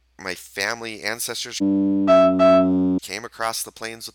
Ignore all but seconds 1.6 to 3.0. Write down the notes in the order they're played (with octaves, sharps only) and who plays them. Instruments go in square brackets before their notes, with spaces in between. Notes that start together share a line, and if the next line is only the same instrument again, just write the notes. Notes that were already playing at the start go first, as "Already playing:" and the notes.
Already playing: [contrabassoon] G2
[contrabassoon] F#2 [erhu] E5
[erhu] E5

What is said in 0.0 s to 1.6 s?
my family ancestors